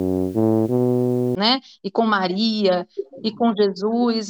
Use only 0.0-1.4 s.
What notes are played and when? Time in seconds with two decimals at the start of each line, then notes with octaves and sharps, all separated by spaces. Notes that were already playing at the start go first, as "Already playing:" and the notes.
Already playing: F#2
0.35 A2
0.69 B2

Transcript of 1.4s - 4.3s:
né? E com Maria, e com Jesus.